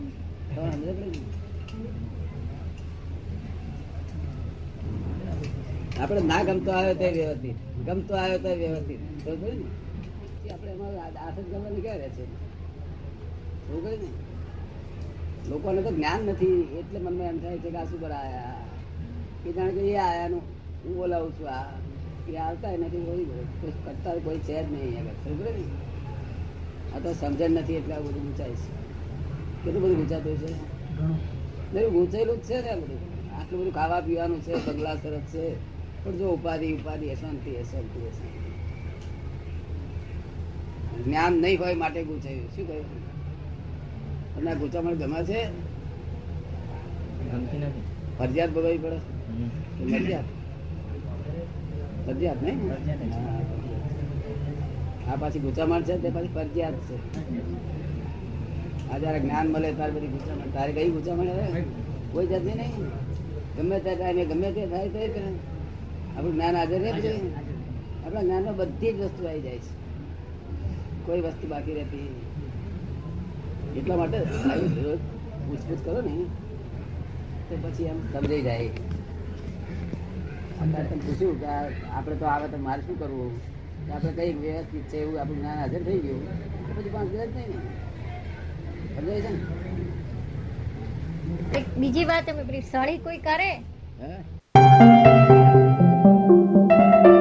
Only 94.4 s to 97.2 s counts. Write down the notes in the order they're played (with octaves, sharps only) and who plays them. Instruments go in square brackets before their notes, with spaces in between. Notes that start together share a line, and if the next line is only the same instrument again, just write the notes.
[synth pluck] C3 [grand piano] G5
[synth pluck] A#3 [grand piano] F5
[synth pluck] C3 [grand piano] E5
[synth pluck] C3 [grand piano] G5
[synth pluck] C3
F3
G3
F4
G3
[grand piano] E5
[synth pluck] G3 [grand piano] F5
[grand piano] E5
[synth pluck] F4 [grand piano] D5